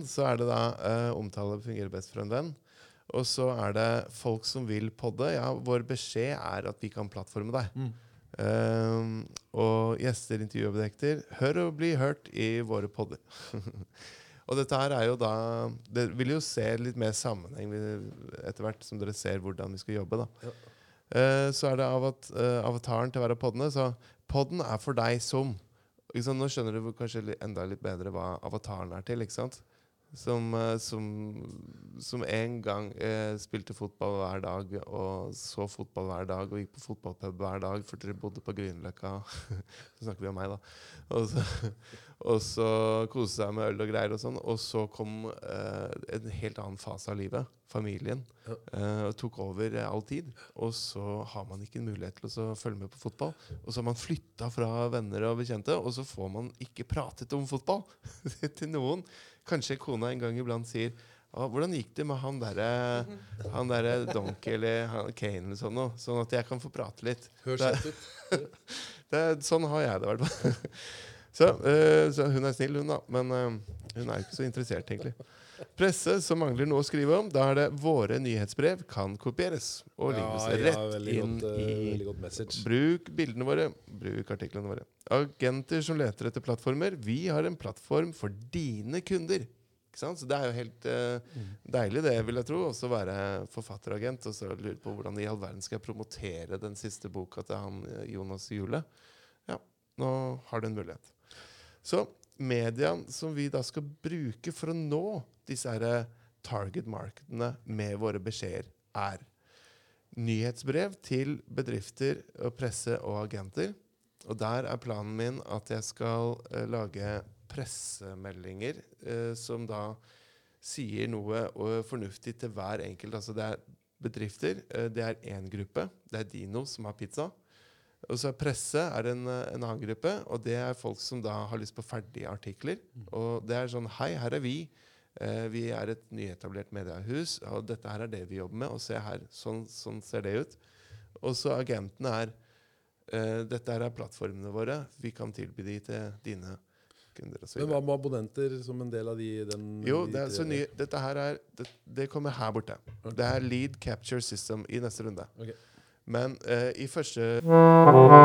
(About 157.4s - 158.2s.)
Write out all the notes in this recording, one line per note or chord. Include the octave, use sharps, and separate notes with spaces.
E3
D3
C3
D3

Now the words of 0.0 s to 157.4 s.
Så er det da uh, omtale fungerer best for en venn. Og så er det folk som vil podde. Ja, vår beskjed er at vi kan plattforme deg. Um, og gjester, intervjuobjekter, hør og bli hørt i våre podder. og dette her er jo da Det vil jo se litt mer sammenheng etter hvert som dere ser hvordan vi skal jobbe. da Ja. Eh, så er det avat, eh, avataren til hver av poddene. Så podden er for deg som? Nå skjønner du kanskje enda litt bedre hva avataren er til. ikke sant? Som, eh, som, som en gang eh, spilte fotball hver dag og så fotball hver dag og gikk på fotballpub hver dag fordi dere bodde på Grünerløkka. Så snakker vi om meg, da. Og så, og så kose seg med øl og greier og sånn. Og så kom eh, en helt annen fase av livet. Familien. Eh, tok over all tid. Og så har man ikke en mulighet til å så følge med på fotball. Og så har man flytta fra venner og bekjente, og så får man ikke pratet om fotball til noen. Kanskje kona en gang iblant sier ah, 'Hvordan gikk det med han derre Han der Donkey eller han, Kane eller sånn noe?' Sånn at jeg kan få prate litt. Det- det, sånn har jeg det, i hvert fall. Så, uh, så hun er snill, hun, da. Men uh, hun er ikke så interessert, egentlig. Presse som mangler noe å skrive om. Da er det 'Våre nyhetsbrev kan kopieres' og legges ja, rett veldig inn godt, eh, i godt message. Bruk bildene våre, bruk artiklene våre. Agenter som leter etter plattformer. Vi har en plattform for dine kunder. Ikke sant? Så Det er jo helt uh, deilig, det, vil jeg tro. Også være forfatteragent og så lure på hvordan i all verden skal jeg promotere den siste boka til han eh, Jonas Jule. Ja, nå har du en mulighet. Så media som vi da skal bruke for å nå disse her eh, target-markedene med våre beskjeder, er nyhetsbrev til bedrifter, og presse og agenter. Og der er planen min at jeg skal eh, lage pressemeldinger eh, som da sier noe og fornuftig til hver enkelt. Altså det er bedrifter, eh, det er én gruppe. Det er Dino som har pizza. Og så er presse er en, eh, en annen gruppe, og det er folk som da har lyst på ferdige artikler. Og det er sånn Hei, her er vi. Eh, vi er et nyetablert mediehus, og dette her er det vi jobber med. Og se her, sånn, sånn ser det ut. Og så agentene er eh, Dette her er plattformene våre. Vi kan tilby de til dine kunder. Men hva med abonnenter som en del av de den Jo, det, er, så ny, dette her er det, det kommer her borte. Det er lead capture system i neste runde. Okay. Men eh, i første